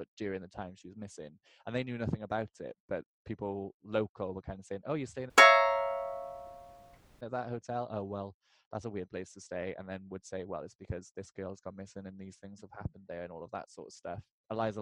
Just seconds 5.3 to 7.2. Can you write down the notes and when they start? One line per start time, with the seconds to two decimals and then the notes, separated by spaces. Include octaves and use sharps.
5.38 C#5 E5 F5 A#5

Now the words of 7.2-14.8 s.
at that hotel? Oh, well, that's a weird place to stay," and then would say, "Well, it's because this girl's gone missing and these things have happened there and all of that sort of stuff." Elisa